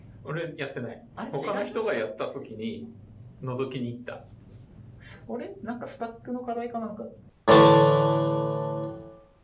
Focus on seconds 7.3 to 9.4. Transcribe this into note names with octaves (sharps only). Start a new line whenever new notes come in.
A2 D3 E3 A3 A5